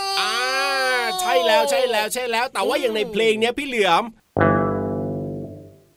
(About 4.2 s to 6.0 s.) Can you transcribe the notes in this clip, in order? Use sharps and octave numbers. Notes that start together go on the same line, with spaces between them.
G1 E3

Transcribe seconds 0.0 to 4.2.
กอ่าใช่แล้วใช่แล้วใช่แล้ว แต่ว่าอย่างในเพลงเนี้ยพี่เหลือม